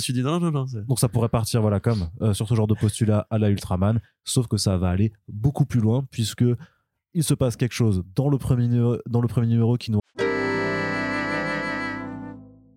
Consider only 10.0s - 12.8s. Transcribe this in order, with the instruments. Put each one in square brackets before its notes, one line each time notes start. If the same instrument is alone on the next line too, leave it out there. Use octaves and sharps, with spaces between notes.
[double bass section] G#1 E3 C4 [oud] G3 A#4 [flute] D4 [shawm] E4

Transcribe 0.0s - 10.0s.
suis dit non, non, non. Donc ça pourrait partir voilà comme euh, sur ce genre de postulat à la Ultraman, sauf que ça va aller beaucoup plus loin puisque il se passe quelque chose dans le premier numéro, dans le premier numéro qui nous